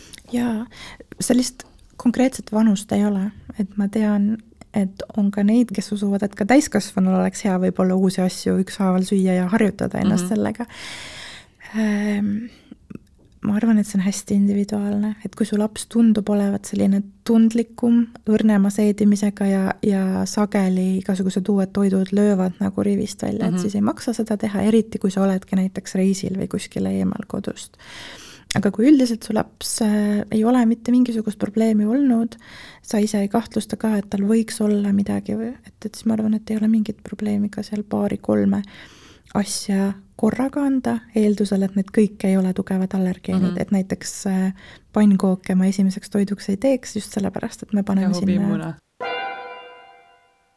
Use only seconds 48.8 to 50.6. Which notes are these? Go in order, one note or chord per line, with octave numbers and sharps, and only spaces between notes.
B4 F5 G5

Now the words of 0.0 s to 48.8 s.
jaa, sellist konkreetset vanust ei ole, et ma tean, et on ka neid, kes usuvad, et ka täiskasvanul oleks hea võib-olla uusi asju ükshaaval süüa ja harjutada ennast mm -hmm. sellega. Ehm, ma arvan, et see on hästi individuaalne, et kui su laps tundub olevat selline tundlikum, õrnema seedimisega ja, ja sageli igasugused uued toidud löövad nagu rivist välja mm, -hmm. et mhm. siis ei maksa seda teha, eriti kui sa oledki näiteks reisil või kuskil eemal kodust. Aga kui üldiselt su laps äh, ei ole mitte mingisugust probleemi olnud, sa ise ei kahtlusta ka, et tal võiks olla midagi või et, et siis ma arvan, et ei ole mingit probleemi ka seal paari-kolme asja korraga anda, eeldusel, et need kõik ei ole tugevad allergeenid mm, -hmm. et näiteks äh, pannkooke ma esimeseks toiduks ei teeks just sellepärast, et me paneme sinna